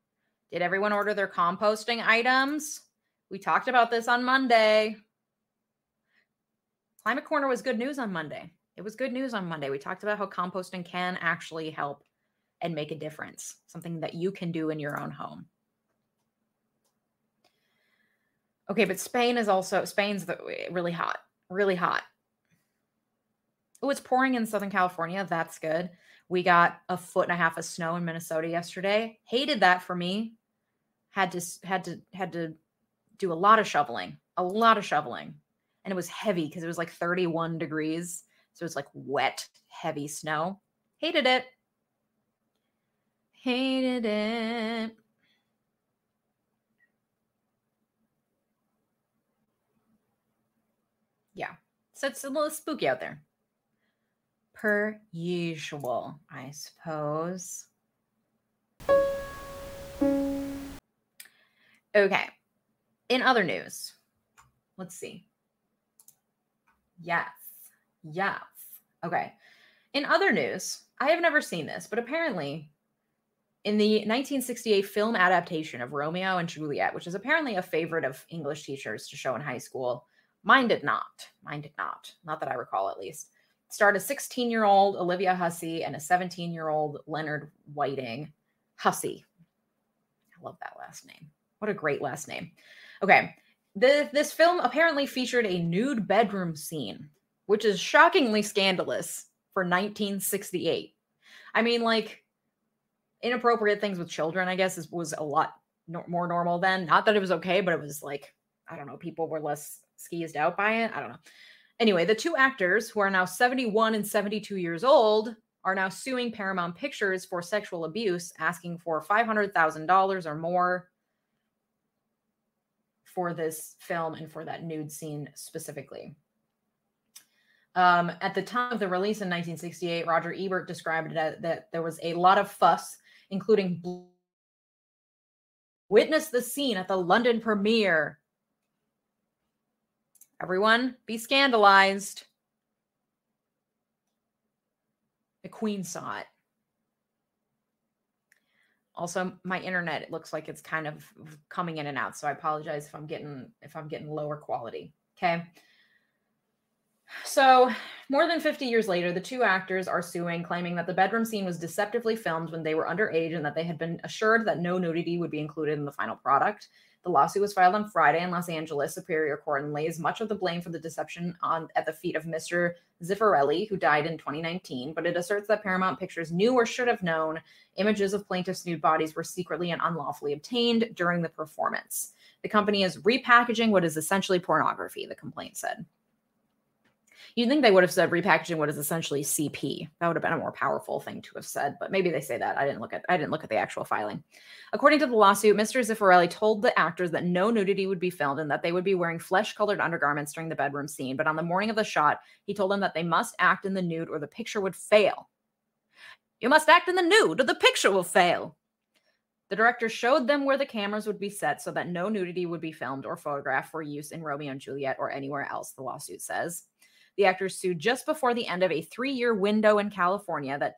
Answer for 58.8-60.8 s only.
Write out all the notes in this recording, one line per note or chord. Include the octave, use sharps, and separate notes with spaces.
C#5
C#4